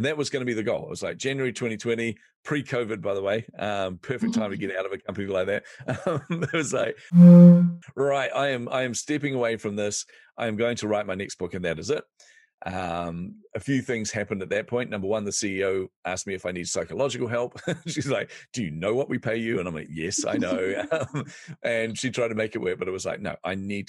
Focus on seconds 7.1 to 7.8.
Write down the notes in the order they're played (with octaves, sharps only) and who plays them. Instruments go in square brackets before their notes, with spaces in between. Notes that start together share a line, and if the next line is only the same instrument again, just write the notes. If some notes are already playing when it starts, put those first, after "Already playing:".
[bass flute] F3